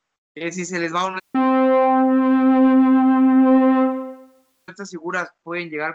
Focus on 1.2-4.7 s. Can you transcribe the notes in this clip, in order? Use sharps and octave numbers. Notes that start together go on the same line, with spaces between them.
C4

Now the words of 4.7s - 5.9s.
estas figuras pueden llegar